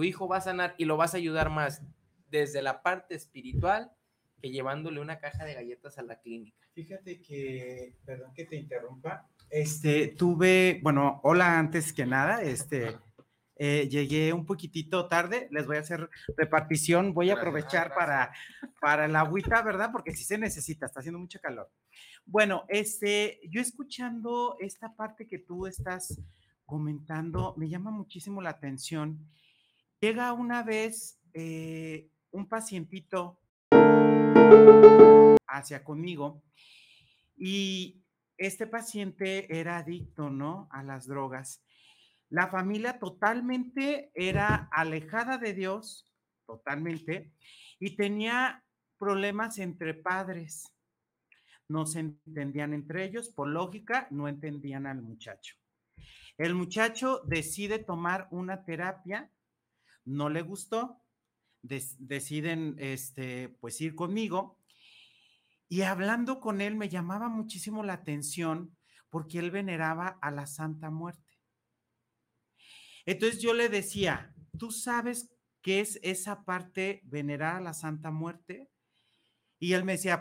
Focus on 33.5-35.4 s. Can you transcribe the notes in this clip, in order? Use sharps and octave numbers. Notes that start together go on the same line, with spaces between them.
D3 A3 A#4
D3 A3 A#4
A4
A4
A4
D3 A3 A4